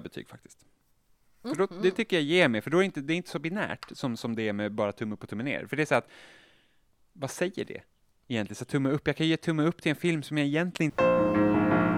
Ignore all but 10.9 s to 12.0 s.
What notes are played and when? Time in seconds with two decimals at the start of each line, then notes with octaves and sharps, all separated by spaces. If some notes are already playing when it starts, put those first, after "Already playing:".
10.98 A#1 C5
11.17 G#2
11.34 G#2
11.54 A#1
11.71 A#1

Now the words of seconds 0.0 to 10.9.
betyg faktiskt. För då, det tycker jag ger mig, för då är det inte, det är inte så binärt som, som det är med bara tumme upp och tumme ner. För det är så att, vad säger det? Egentligen, så tumme upp, jag kan ge tumme upp till en film som jag egentligen